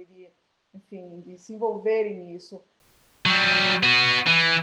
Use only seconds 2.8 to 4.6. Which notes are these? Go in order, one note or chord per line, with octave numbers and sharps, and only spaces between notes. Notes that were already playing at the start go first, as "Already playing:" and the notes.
F#3 G3
B3 F#4
E3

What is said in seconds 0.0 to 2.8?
e de, enfim, de se envolverem nisso.